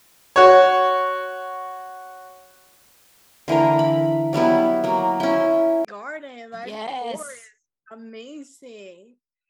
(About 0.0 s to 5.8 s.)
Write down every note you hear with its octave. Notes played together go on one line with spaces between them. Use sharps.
F#4 C#5
D3 E3 A#3 A#4
B5
F#3 G3 B3 E4
F#3 A#3
C#4 E4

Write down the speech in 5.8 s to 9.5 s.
garden, that Yes. forest, amazing.